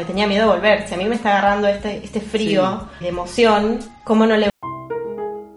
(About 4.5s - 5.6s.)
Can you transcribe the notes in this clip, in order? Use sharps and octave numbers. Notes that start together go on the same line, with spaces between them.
C2 C6
A#4
G#3
G#4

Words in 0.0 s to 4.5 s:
le tenía miedo a volver. Si a mí me está agarrando este, este frío de emoción, ¿cómo no le